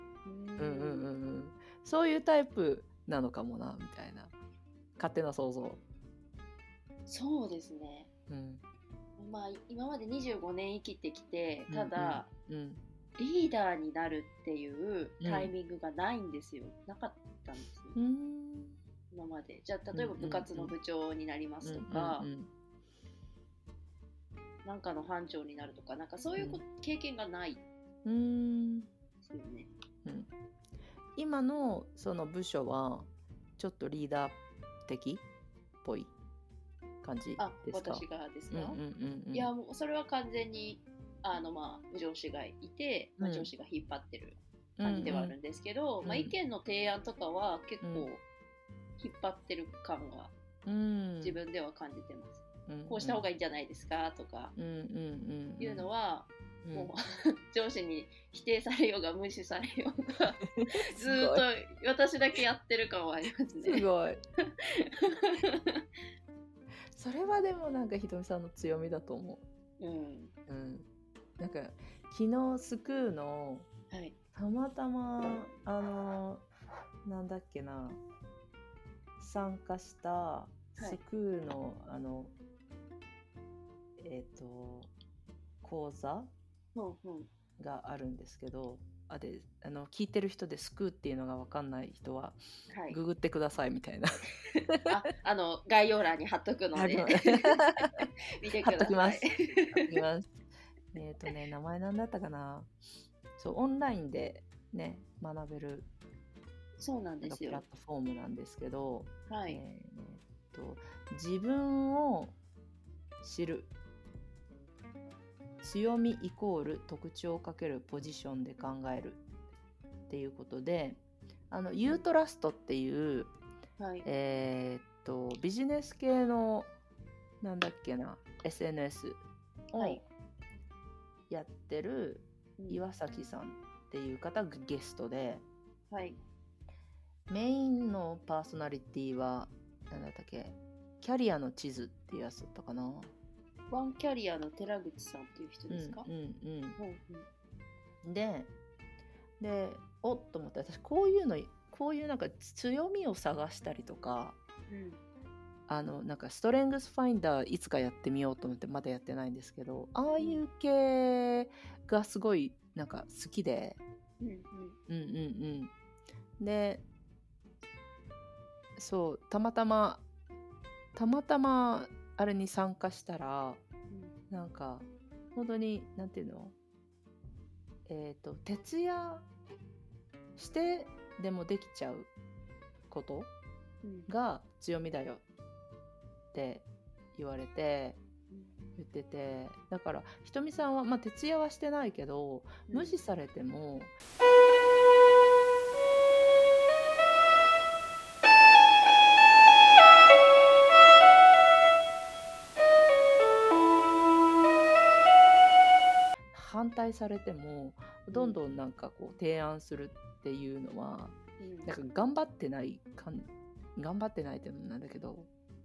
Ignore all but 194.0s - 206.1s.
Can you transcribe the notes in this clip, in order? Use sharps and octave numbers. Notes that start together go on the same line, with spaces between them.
B4
B4
C#5
D#5
E5
A5
G#5
G#5
A5
G#5
E5
C#5
E5
F#5
E5
D#5
C#5
A4
E4
E4
D#5
E5
F#5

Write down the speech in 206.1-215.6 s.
反対されてもどんどんなんかこう提案するっていうのは、うん、なんか頑張ってないかん頑張ってないってなんだけど、